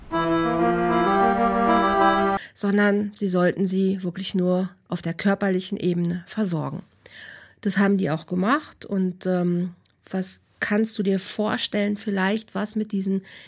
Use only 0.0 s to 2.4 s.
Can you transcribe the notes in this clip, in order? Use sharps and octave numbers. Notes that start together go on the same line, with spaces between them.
E3 E4
E4
A#3
F3 A#3
A#3
E4
G3 G4
A#3
A#3
A#3
E4
G4
G3 E4
G4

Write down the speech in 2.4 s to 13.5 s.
sondern sie sollten sie wirklich nur auf der körperlichen Ebene versorgen. Das haben die auch gemacht. Und ähm, was kannst du dir vorstellen, vielleicht, was mit diesen